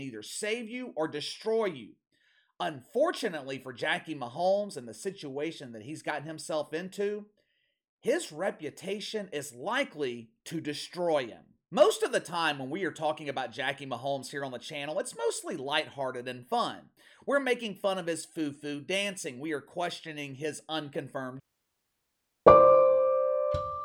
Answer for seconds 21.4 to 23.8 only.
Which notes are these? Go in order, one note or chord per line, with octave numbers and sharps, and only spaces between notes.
C5 D5 D6